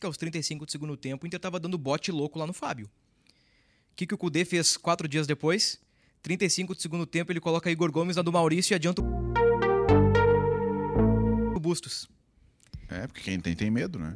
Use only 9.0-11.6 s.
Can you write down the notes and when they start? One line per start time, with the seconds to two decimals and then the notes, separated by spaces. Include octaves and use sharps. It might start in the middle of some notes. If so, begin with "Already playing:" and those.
Already playing: A#1 A#2 G3 F4
9.36 A#4
9.62 G4
9.88 G1 G2 D3 G3 A4
10.15 A#4
10.95 A1 A2 A3